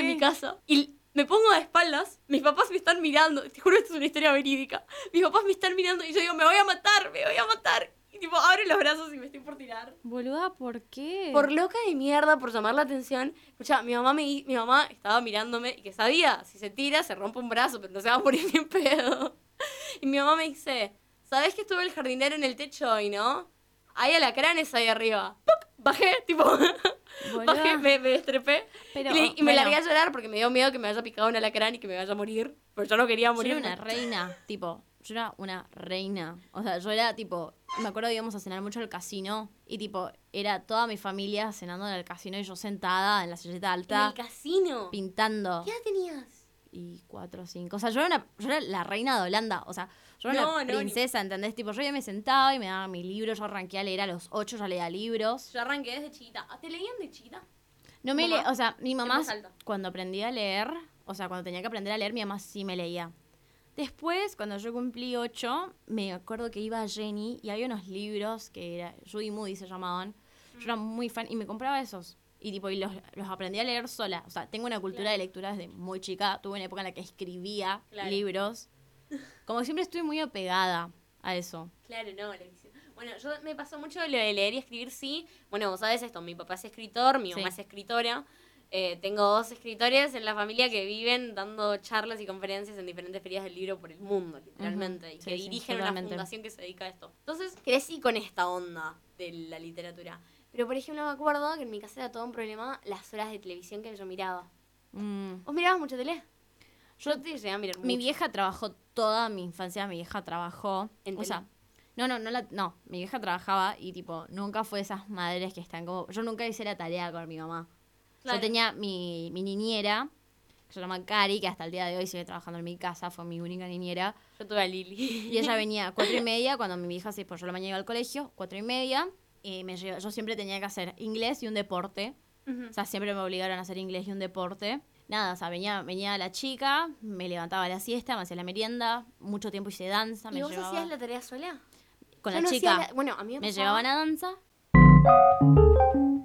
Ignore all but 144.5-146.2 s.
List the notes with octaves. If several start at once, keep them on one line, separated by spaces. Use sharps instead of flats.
A1 D3 F3 B3 C6 B6
C#5 F5 F#5 D#6
D3 C#4
D2 G#4 A4
C5 G5
C#4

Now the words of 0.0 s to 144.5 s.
mi casa y me pongo de espaldas. Mis papás me están mirando. Te juro, esto es una historia verídica. Mis papás me están mirando y yo digo, me voy a matar, me voy a matar. Y tipo, abro los brazos y me estoy por tirar. Boluda, ¿por qué? Por loca de mierda, por llamar la atención. Escucha, mi mamá, me, mi mamá estaba mirándome y que sabía, si se tira, se rompe un brazo, pero no se va a morir ni en pedo. Y mi mamá me dice, ¿sabes que estuvo el jardinero en el techo hoy, no? Hay alacranes ahí arriba. ¡Puc! Bajé, tipo, bajé, me, me destrepé. Pero, y, le- y me bueno. largué a llorar porque me dio miedo que me haya picado un alacrán y que me vaya a morir. Pero yo no quería Yo morir. era una reina, tipo, yo era una reina. O sea, yo era tipo, me acuerdo que íbamos a cenar mucho al casino y tipo, era toda mi familia cenando en el casino y yo sentada en la silleta En alta el casino. pintando. ¿Qué edad tenías? Y cuatro o cinco. O sea, yo era, una, yo era la reina de Holanda. O sea, yo era No, una no, ni- princesa, ¿entendés? Tipo, yo ya me sentaba y me daba mi libro. Yo arranqué a leer a los ocho, ya leía libros. Yo arranqué desde chiquita. ¿Te leían de chiquita? No me Mamá, le, o sea, mi mamá cuando aprendí a leer, o sea, cuando tenía que aprender a leer, mi mamá sí me leía. Después, cuando yo cumplí ocho, me acuerdo que iba a Jenny y había unos libros que era Judy Moody se llamaban. Yo era muy fan y me compraba esos. Y tipo, y los, los aprendí a leer sola. O sea, tengo una cultura de lectura desde muy chica. Tuve una época en la que escribía Claro. libros. Como siempre estuve muy apegada a eso. Claro, no, la. Bueno, yo me pasó mucho lo de leer y escribir, sí. Bueno, vos sabés esto, mi papá es escritor, mi mamá Sí. es escritora. Eh, tengo dos escritores en la familia que viven dando charlas y conferencias en diferentes ferias del libro por el mundo, literalmente, y Sí, que sí, dirigen una fundación que se dedica a esto. Entonces, crecí con esta onda de la literatura. Pero, por ejemplo, me acuerdo que en mi casa era todo un problema las horas de televisión que yo miraba. Mm. ¿Vos mirabas mucho tele? Yo te llegué a mirar Mi mucho. vieja trabajó toda mi infancia, mi vieja trabajó. ¿En o tele? sea, no, no, no, la, no, mi vieja trabajaba y tipo, nunca fue esas madres que están como. Yo nunca hice la tarea con mi mamá. Claro. Yo tenía mi, mi niñera, que se llama Cari, que hasta el día de hoy sigue trabajando en mi casa, fue mi única niñera. Yo tuve a Lili. Y ella venía a cuatro y media cuando mi vieja se, pues yo la mañana iba al colegio, cuatro y media. Y me lleva, yo siempre tenía que hacer inglés y un deporte. O sea, siempre me obligaron a hacer inglés y un deporte. Nada, o sea, venía, venía la chica, me levantaba a la siesta, me hacía la merienda, mucho tiempo hice danza, me ¿Y vos llevaba hacías la tarea sola? con Yo la no chica. la- bueno, a mí me me llevaban a danza,